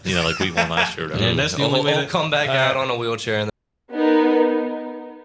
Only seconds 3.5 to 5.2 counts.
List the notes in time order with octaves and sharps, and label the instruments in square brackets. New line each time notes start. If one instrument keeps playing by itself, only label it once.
[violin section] B3 D#4 A#4